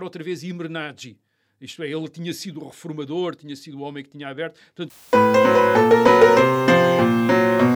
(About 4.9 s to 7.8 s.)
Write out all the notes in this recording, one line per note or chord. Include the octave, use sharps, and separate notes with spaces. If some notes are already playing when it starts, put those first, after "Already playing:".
A2 B4
C5
F#3
B4
A#2 A4
A#4
F#3 B4
A#4
C3 C5
F3 C5
A#2
F#3
B2